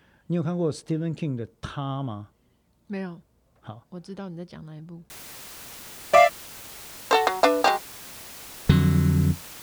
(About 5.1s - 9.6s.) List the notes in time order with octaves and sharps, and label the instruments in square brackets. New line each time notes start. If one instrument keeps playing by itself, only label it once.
[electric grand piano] D5 E5 D6 [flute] F5
[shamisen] F#4 A4 C5
F#3
D4 B4 E5
F#3 G#3 G4
[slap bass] F2 D3 F#3